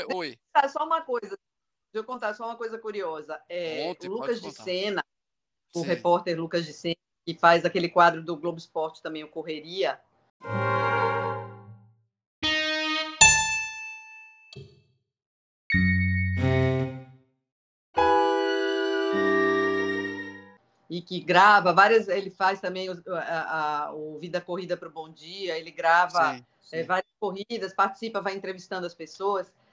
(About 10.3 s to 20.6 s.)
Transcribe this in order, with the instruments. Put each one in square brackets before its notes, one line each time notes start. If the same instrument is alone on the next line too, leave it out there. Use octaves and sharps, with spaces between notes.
[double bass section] A2 G3 [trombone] C#4 [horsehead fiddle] A#4 C5
[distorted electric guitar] D#4
[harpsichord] A5
[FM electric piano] F#2 A#6 C#7
[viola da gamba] C3
[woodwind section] E4 G4 [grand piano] B4 G#5 [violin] F#6
[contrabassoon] G2 [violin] A#4 A#6